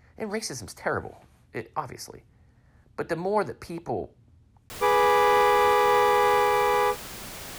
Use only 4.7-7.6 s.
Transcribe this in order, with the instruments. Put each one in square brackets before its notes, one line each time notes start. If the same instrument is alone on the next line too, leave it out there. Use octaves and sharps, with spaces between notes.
[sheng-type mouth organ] G#4 B4 D6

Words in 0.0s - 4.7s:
And racism's terrible, it, obviously. But the more that people